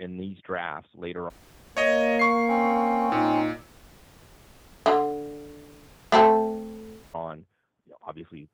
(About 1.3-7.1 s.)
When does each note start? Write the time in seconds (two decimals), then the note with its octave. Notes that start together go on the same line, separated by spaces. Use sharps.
1.77 A#3 C#5 D#5
2.19 C#6 C7
2.48 C4 C#4
3.12 A#2 D#4
4.86 D3
6.12 A3 C4 A4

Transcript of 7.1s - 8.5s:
on. You know, obviously,